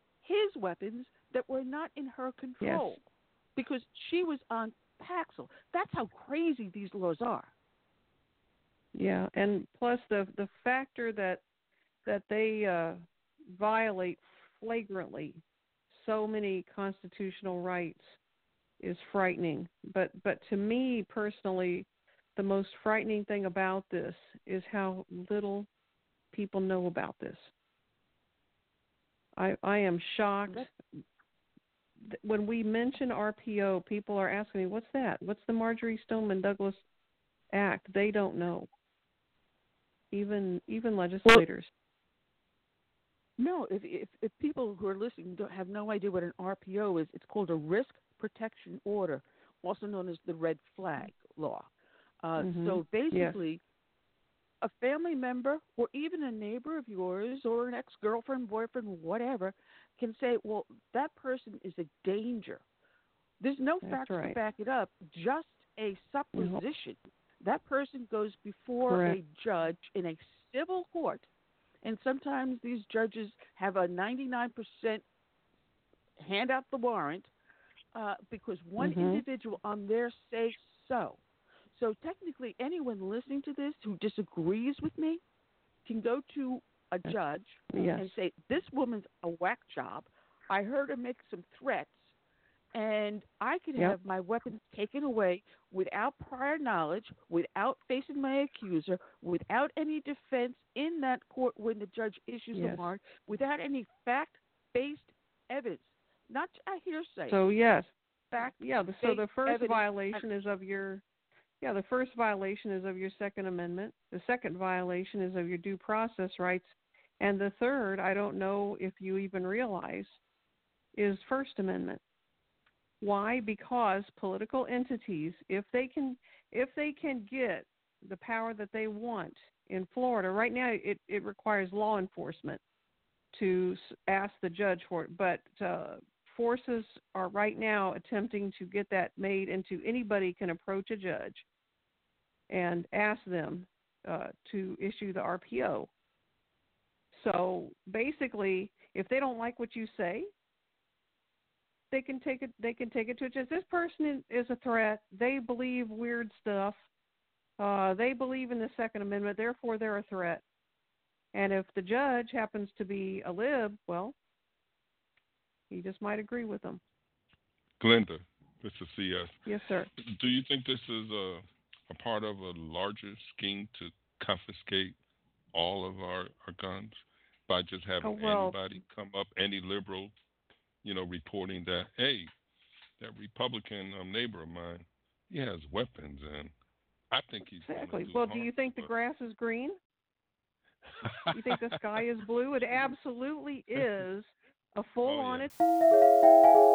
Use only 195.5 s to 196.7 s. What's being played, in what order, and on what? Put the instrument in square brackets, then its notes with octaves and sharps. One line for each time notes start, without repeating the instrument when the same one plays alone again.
[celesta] E4 F5
E5
G#4 C#5
F5
E4 E5 G5
F5 G#5
G#4 C#5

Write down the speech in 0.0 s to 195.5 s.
his weapons that were not in her control because she was on Paxil. That's how crazy these laws are. Yeah, and plus the the factor that that they uh, violate flagrantly so many constitutional rights is frightening. But but to me personally, the most frightening thing about this is how little people know about this. I I am shocked. When we mention RPO, people are asking me, "What's that? What's the Marjory Stoneman Douglas Act?" They don't know. Even even legislators. No, if, if if people who are listening don't have no idea what an RPO is, it's called a risk protection order, also known as the red flag law. Uh, Mhm. So Yes. basically, a family member or even a neighbor of yours or an ex girlfriend, boyfriend, whatever, can say, "Well, that person is a danger." There's no That's facts to back it up, just a supposition. That person goes before Correct. a judge in a civil court and sometimes these judges have a 99% hand out the warrant uh, because one Mhm. individual on there say so. So technically, anyone listening to this who disagrees with me can go to a judge Yes. and say, "This woman's a whack job. I heard her make some threats, and I could Yep. have my weapons taken away without prior knowledge, without facing my accuser, without any defense in that court when the judge issues Yes. the warrant, without any fact-based evidence, not a hearsay. So yes, fact. yeah. The, so the first evidence- violation is of your, yeah. The first violation is of your Second Amendment. The second violation is of your due process rights, and the third, I don't know if you even realize, is First Amendment. Why? Because political entities, if they can, if they can get the power that they want in Florida, right now it, it requires law enforcement to ask the judge for it. But uh, forces are right now attempting to get that made into anybody can approach a judge and ask them uh, to issue the RPO. So basically, if they don't like what you say, they can take it. They can take it to a judge. This person is a threat. They believe weird stuff. Uh, they believe in the Second Amendment. Therefore, they're a threat. And if the judge happens to be a lib, well, he just might agree with them. Glynnda, this is CS. Yes, sir. Do you think this is a, a part of a larger scheme to confiscate all of our, our guns by just having Oh, well- anybody come up, any liberal, you know, reporting that, hey, that Republican um, neighbor of mine, he has weapons, and I think he's Exactly. do Well, do you think the us." grass is green? You think the sky is blue? It absolutely is a full-on Oh, yeah.